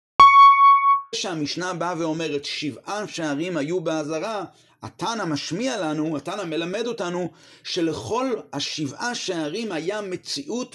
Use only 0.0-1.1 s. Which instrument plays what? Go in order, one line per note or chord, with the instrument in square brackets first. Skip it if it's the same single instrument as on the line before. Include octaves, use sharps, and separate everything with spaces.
[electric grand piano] C#6